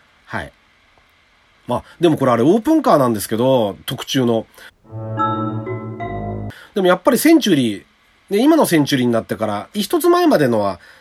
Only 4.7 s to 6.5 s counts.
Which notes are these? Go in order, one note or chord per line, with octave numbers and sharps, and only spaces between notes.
A#1 A2
D#4 E6
F#4
G#1 F#4 F5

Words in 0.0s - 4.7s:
はい。まあ、でもこれあれオープンカーなんですけど、特注の。